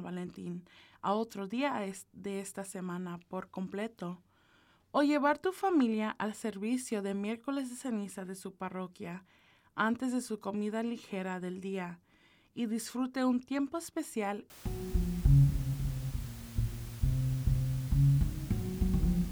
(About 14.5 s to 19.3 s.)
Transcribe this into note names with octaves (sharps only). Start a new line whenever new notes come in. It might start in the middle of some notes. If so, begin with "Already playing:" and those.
F#3
F3
C#3
C#3
C3
C#3
C3
A#2
A#2
C3
C3
C#3
D#3
F#3
F#3
D#3
F3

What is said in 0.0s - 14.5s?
Valentín a otro día de esta semana por completo o llevar tu familia al servicio de miércoles de ceniza de su parroquia antes de su comida ligera del día y disfrute un tiempo especial